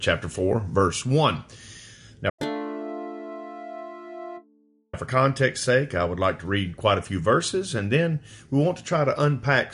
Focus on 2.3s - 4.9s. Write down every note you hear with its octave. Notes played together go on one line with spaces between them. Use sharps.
A3 D4 F4 E5